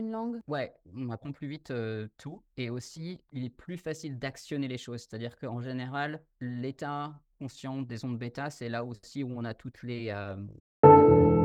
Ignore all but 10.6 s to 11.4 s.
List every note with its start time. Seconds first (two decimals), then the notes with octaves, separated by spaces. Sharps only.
10.83 D3 A4
11.07 E1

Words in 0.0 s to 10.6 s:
une langue? Ouais, on apprend plus vite euh, tout. Et aussi, il est plus facile d'actionner les choses. C'est-à-dire qu'en général, l'état des ondes bêta, c'est là aussi où on a toutes les, euh,